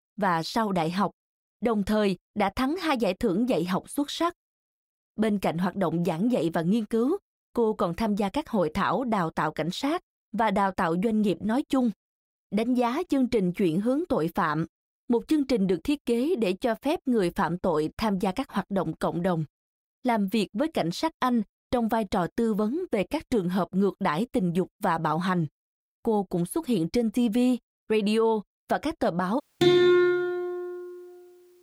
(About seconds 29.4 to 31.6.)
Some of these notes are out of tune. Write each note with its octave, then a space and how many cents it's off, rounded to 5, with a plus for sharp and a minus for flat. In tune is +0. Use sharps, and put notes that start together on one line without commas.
F4 +35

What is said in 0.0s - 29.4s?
và sau đại học, đồng thời đã thắng hai giải thưởng dạy học xuất sắc. Bên cạnh hoạt động giảng dạy và nghiên cứu, cô còn tham gia các hội thảo đào tạo cảnh sát và đào tạo doanh nghiệp nói chung đánh giá chương trình chuyển hướng tội phạm. Một chương trình được thiết kế để cho phép người phạm tội tham gia các hoạt động cộng đồng. Làm việc với cảnh sát anh trong vai trò tư vấn về các trường hợp ngược đãi tình dục và bạo hành. Cô cũng xuất hiện trên tv radio và các tờ báo